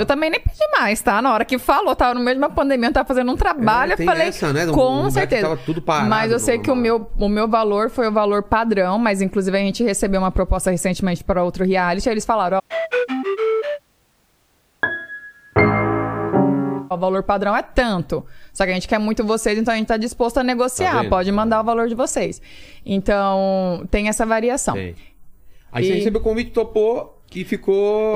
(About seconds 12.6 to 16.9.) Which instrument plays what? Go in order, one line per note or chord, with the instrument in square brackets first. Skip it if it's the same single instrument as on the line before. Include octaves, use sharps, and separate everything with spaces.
[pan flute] E5
B4
C4
G4
A4
D5
[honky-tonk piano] G#6
A1 G#3 E6 C7
C#3 F#3 G3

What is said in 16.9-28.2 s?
ó, o valor padrão é tanto. Só que a gente quer muito vocês, então a gente tá disposto a Tá negociar, vendo? pode mandar o valor de vocês. Então, tem essa variação. Aí você E- recebeu o convite, topou e ficou.